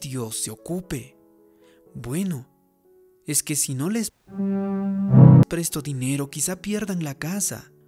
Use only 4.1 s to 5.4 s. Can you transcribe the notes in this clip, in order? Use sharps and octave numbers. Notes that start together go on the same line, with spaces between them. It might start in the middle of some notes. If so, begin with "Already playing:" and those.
G3
G#1 C3 E3 G3 A#3 C#4